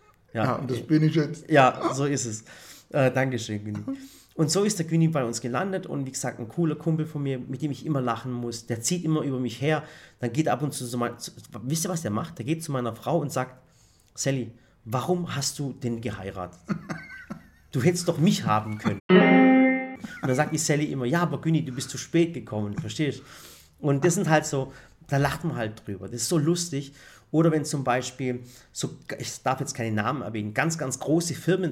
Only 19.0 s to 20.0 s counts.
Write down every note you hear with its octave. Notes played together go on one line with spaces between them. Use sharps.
F#3
G#3
C4